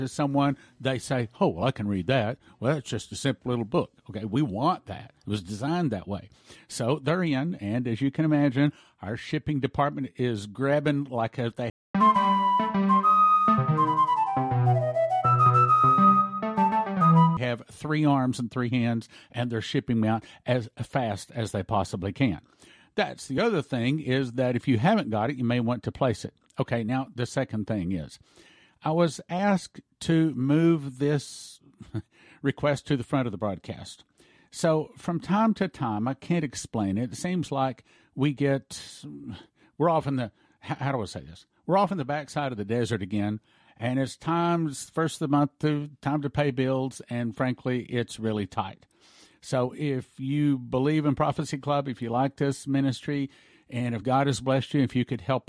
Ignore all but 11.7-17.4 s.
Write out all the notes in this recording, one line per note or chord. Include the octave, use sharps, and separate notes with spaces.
G3
A3 C6
G3 B5
A3
G3
C6
D#6
A3
C3
D#3
C6
B5
C6
B5
A5
G5
C3
B2
F#5
E5
D#5
E5
F#5
B2 E6
D#6
B2
E6
D#6
C3
G3
A3
G3 A5
A3 A5
G3
F#3
E3 D#6
B5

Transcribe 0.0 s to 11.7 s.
to someone, they say, Oh, well, I can read that. Well, it's just a simple little book. Okay. We want that. It was designed that way. So they're in. And as you can imagine, our shipping department is grabbing like if they